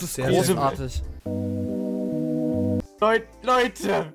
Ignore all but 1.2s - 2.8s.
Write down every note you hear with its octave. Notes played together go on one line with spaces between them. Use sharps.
G2 B3 D#4
G3
D#3
G2